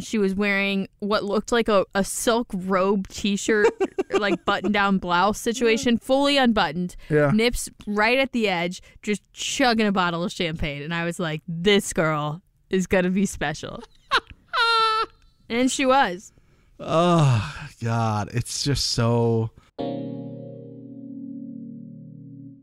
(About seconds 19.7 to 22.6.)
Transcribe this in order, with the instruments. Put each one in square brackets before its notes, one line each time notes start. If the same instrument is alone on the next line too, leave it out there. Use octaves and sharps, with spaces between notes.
[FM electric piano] B2 D#3 G3 A#3 C4 C#4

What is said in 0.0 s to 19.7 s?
She was wearing what looked like a, a silk robe t-shirt, like button-down blouse situation, fully unbuttoned. Yeah. Nips right at the edge, just chugging a bottle of champagne. And I was like, this girl is gonna be special. and she was. Oh God, it's just so